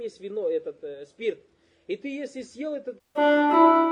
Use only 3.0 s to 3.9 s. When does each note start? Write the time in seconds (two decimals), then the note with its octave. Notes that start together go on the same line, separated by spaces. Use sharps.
3.17 D4
3.51 E4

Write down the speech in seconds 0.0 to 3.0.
есть вино, этот э, спирт. И ты, если съел этот